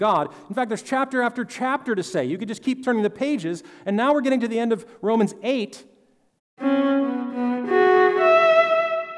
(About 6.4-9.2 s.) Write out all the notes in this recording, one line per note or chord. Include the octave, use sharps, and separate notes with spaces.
C4 C#4
B3
B3
F#4 G#4
E5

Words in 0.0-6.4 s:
God. In fact, there's chapter after chapter to say. You could just keep turning the pages, and now we're getting to the end of Romans 8,